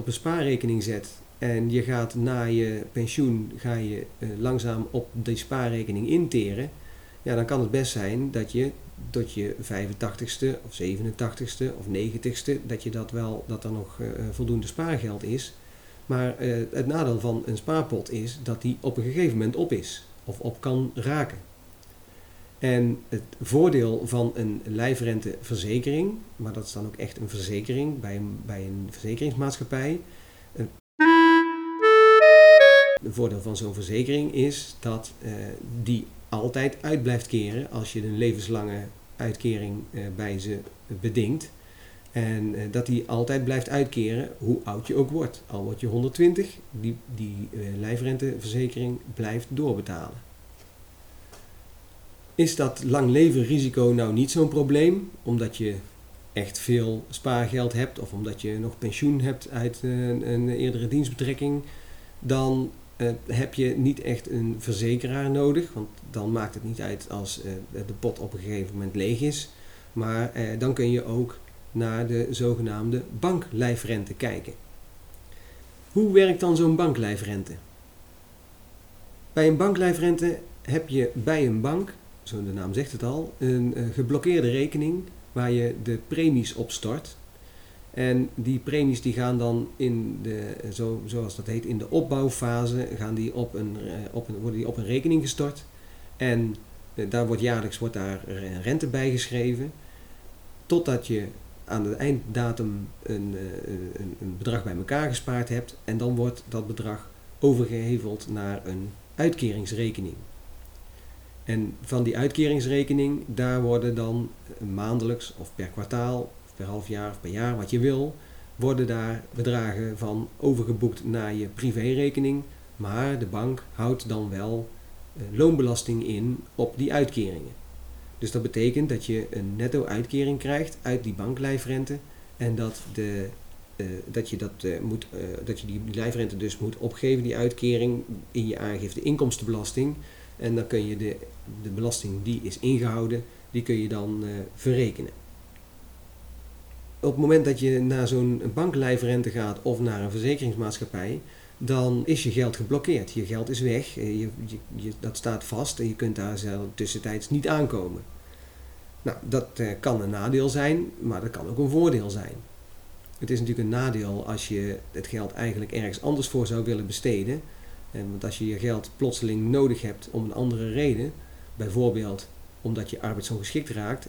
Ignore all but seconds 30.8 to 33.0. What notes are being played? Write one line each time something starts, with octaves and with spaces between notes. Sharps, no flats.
D#4
E4
A4
D#5
C#5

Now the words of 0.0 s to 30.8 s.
op een spaarrekening zet en je gaat na je pensioen ga je langzaam op die spaarrekening interen, ja, dan kan het best zijn dat je tot je 85ste of 87ste of 90ste, dat je dat wel, dat er nog uh, voldoende spaargeld is. Maar uh, het nadeel van een spaarpot is dat die op een gegeven moment op is of op kan raken. En het voordeel van een lijfrenteverzekering, maar dat is dan ook echt een verzekering bij een, bij een verzekeringsmaatschappij. Het